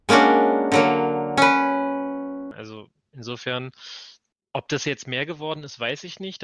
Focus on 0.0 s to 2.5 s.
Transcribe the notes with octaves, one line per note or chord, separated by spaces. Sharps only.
G#3 A#3 C#4 D4 F#4
D3 F#3 A#3
C#4 B4